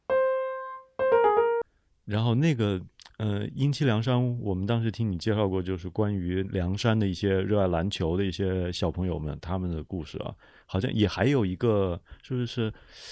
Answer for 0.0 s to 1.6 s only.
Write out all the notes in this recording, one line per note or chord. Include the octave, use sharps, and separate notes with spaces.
C5
C5
A#4
G#4
A#4